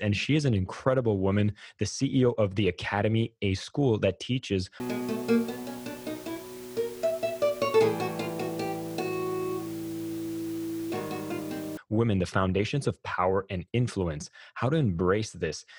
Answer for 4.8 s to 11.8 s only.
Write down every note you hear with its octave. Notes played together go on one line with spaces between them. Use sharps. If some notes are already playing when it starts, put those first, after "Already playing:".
Already playing: B2 F#3
G#3
A3
A#3
B3
C#4
D4
D#4
E4
A#4
E5
E5
D5
C#5
A4
A2 E3 G3 G#4
F#4
F4
F#4
G4
F#4
G#2 D#3 G3 F#4
F#4
F4
C4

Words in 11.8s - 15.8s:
women the foundations of power and influence how to embrace this.